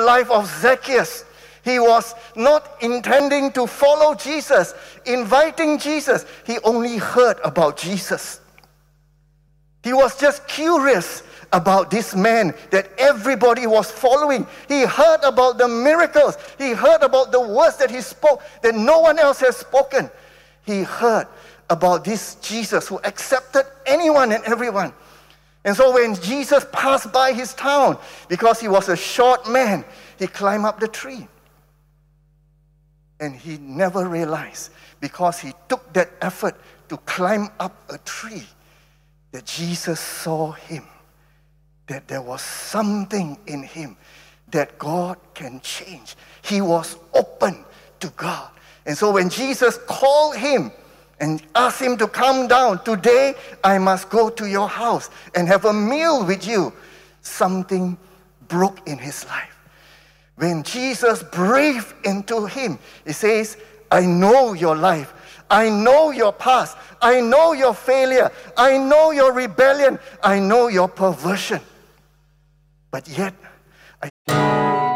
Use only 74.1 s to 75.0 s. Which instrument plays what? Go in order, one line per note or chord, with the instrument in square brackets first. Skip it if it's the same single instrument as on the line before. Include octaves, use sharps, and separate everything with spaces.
[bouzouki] B2 G#3 [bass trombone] D3 [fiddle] F#5 B5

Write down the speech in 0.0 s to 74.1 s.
life of Zacchaeus. He was not intending to follow Jesus, inviting Jesus. He only heard about Jesus. He was just curious about this man that everybody was following. He heard about the miracles, he heard about the words that he spoke that no one else has spoken. He heard about this Jesus who accepted anyone and everyone. And so when Jesus passed by his town, because he was a short man, he climbed up the tree. And he never realized because he took that effort to climb up a tree that Jesus saw him, that there was something in him that God can change. He was open to God. And so when Jesus called him and ask him to come down, today I must go to your house and have a meal with you, something broke in his life. When Jesus breathed into him, he says, I know your life. I know your past. I know your failure. I know your rebellion. I know your perversion. But yet, I